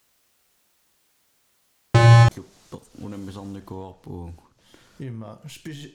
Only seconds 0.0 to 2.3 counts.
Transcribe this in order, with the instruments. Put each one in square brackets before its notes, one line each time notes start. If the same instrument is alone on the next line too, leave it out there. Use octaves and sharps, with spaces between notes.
[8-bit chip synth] A#2